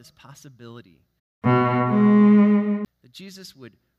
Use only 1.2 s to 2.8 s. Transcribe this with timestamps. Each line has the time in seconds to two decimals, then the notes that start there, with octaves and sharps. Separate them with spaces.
1.45 B2
1.89 G#3